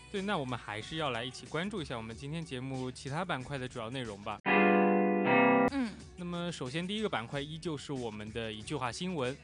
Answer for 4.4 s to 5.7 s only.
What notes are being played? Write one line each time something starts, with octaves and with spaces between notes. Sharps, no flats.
G3 B3 D4 F4 G#4
C3 E3 G3 A#3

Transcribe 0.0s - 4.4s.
对，那我们还是要来一起关注一下我们今天节目其他板块的主要内容吧。